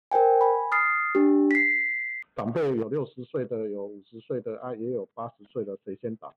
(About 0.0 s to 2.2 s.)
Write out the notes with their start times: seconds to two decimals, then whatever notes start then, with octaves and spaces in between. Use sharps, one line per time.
0.11 A#4 C5 G5 G#5
0.41 G#5 B5
0.72 D#6 F6 A6 C7
1.15 D4 G4
1.51 B6 C7